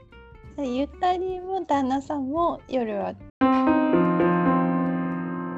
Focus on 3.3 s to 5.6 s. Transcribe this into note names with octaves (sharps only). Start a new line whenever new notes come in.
C4
D#4
F3
F3
C4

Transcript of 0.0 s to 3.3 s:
ゆったりも旦那さんも夜は、